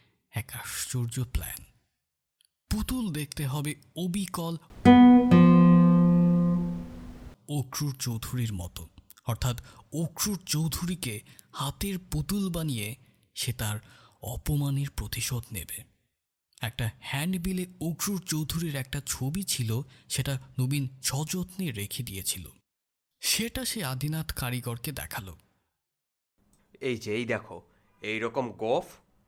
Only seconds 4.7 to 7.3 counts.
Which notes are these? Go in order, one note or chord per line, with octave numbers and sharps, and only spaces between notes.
B3
F3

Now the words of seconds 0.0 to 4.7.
এক আশ্চর্য প্ল্যান পুতুল দেখতে হবে অবিকল